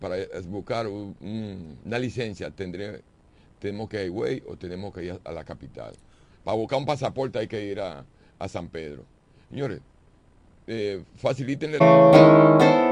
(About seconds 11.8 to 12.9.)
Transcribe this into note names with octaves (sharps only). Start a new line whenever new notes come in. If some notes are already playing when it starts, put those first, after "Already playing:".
Already playing: C#3 E3 A3
D#3 G#3 C#4 E4
B3 E4 A4 C5